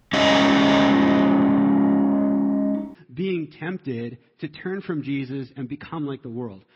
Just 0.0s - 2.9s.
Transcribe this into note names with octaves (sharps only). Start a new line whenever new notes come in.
G#3 C#4 D#4 G4 D#5